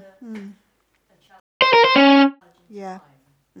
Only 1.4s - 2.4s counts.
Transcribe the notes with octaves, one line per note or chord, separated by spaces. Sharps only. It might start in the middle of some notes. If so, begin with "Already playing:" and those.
C5
A#4
C5
C#4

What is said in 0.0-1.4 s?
A, Mm. a